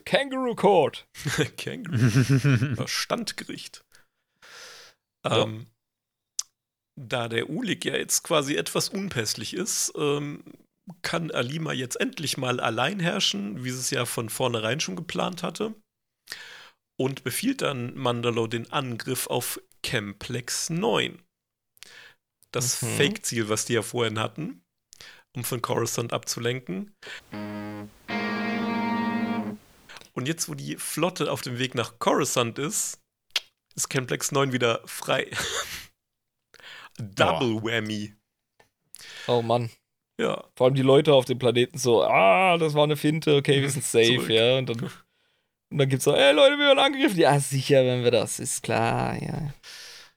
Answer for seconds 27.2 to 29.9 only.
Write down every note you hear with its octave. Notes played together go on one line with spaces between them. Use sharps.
G#2
A2 G#3 A#3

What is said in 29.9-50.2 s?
Und jetzt, wo die Flotte auf dem Weg nach Coruscant ist, ist Camplex 9 wieder frei. Double Whammy. Oh Mann. Ja. Vor allem die Leute auf dem Planeten so, ah, das war eine Finte, okay, wir sind safe, Zurück. ja. Und dann, und dann gibt's so, ey Leute, wir werden angegriffen. Ja, sicher, wenn wir das, ist klar, ja.